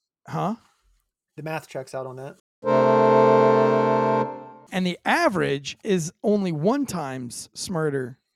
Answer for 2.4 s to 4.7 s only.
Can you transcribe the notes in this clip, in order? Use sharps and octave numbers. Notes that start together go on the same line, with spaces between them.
C3 A3 D4 A4 A#4 C5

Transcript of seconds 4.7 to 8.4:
And the average is only one times smarter